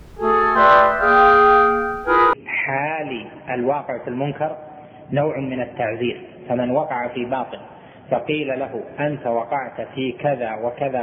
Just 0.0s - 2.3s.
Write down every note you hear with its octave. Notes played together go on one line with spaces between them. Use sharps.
A3 F#4 G#4 A4
B4 D5 E5 G5 C6
A#3 G#4 F5 G5
E4 F4 G#4 A#4 B4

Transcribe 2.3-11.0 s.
حال الواقع في المنكر نوع من التعذير فمن وقع في باطل فقيل له أنت وقعت في كذا وكذا